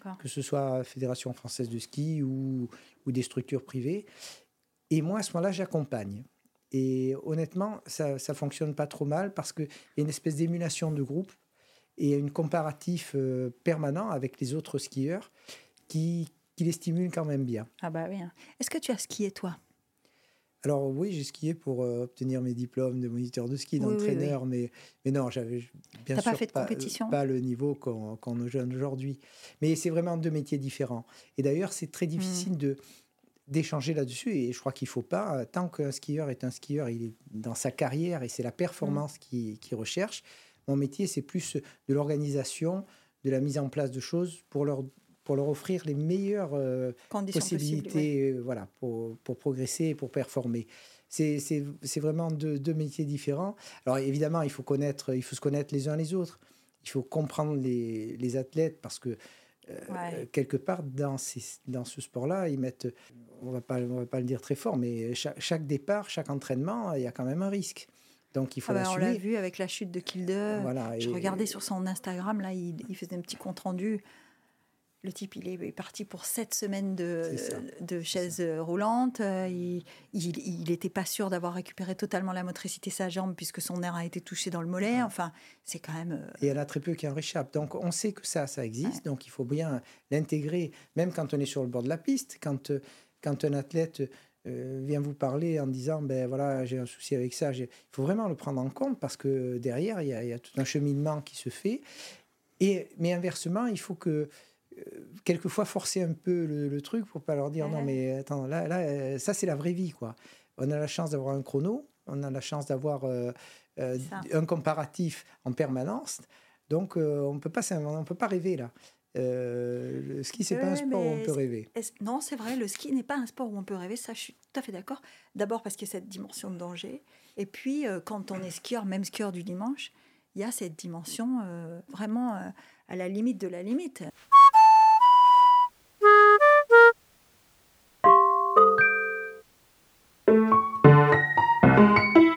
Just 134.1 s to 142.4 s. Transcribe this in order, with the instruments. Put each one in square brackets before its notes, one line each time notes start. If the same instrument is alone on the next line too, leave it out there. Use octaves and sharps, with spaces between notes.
[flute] C#6
A5
B5
G#4
D5
A#4
[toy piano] G4 F5 [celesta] C6 C#6
[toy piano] A4 C5 D#6
[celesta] G6 D7
[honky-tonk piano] A3
C#6
D3
A#6
A#5
C2
G#3
C#7
E4